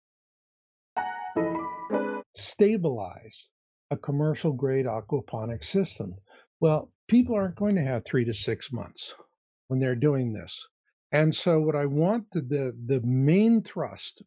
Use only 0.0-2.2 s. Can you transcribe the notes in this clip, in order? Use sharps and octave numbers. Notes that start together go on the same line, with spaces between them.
F#5 G#5 A#5 F#6
F#1 E3 F3 A4 D#5 B5
B5 D6
G#3 C4 D4 B4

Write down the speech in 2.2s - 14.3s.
stabilize a commercial grade aquaponics system. Well, people aren't going to have three to six months when they're doing this. And so, what I want the, the, the main thrust